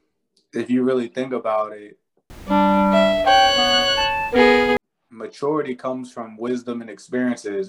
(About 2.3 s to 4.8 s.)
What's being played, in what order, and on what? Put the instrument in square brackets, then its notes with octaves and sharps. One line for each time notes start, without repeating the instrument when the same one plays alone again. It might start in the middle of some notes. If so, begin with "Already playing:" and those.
[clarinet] G3 [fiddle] D4
[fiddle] E5
[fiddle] C#5 F#6 [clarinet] G5
[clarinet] B3
A5
[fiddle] B3 G#4 [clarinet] A#4